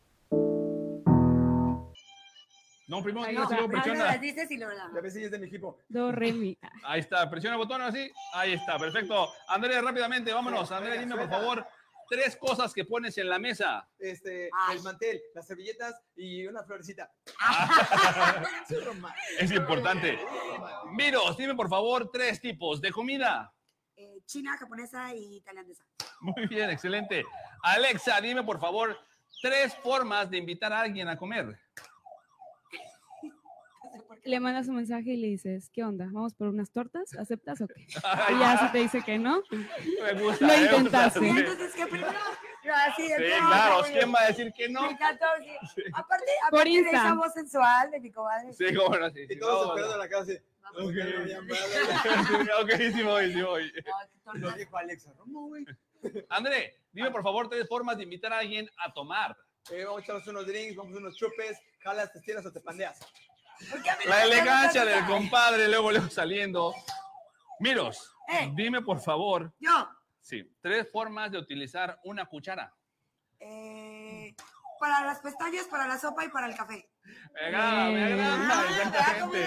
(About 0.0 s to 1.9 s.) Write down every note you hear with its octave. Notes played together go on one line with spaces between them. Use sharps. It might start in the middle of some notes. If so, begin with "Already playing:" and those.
E3 A3 D4 A4
E2 B2 B3